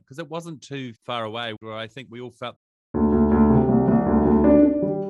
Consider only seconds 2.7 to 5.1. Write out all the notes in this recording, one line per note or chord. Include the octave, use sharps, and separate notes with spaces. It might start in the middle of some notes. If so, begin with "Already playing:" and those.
D2
D2
D2
C3
C2
C2
D2
D2
D4
D4
G3